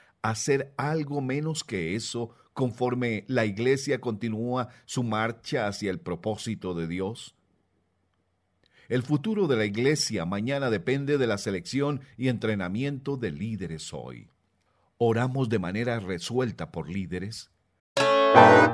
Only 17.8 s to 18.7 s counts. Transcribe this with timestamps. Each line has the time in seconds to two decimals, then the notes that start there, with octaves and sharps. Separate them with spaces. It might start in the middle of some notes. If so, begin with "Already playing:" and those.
17.97 A3 C#4
18.34 G2 A#2 D#4 B4 G5 A5